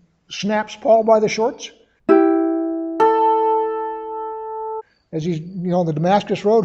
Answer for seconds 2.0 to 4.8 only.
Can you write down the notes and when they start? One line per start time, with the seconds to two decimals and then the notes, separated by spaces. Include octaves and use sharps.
2.09 E4 G4
3.00 A4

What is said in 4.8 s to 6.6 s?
as he's you know on the Damascus Road?